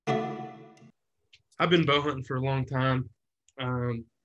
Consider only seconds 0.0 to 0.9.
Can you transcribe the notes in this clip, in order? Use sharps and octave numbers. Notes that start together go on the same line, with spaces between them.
A3 E4 F#4 D5 E5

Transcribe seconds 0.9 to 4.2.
I've been bow hunting for a long time, um,